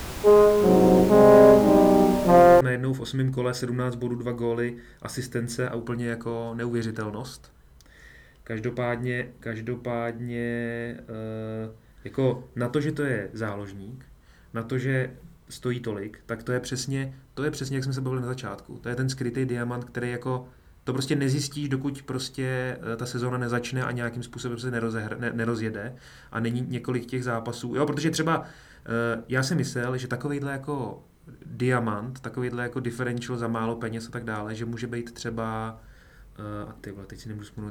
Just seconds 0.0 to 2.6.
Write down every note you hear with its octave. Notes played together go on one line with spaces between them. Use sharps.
G#3
C2 G#2 F#3
C3 G3 G#3
B1 G3 D#4
C3 F3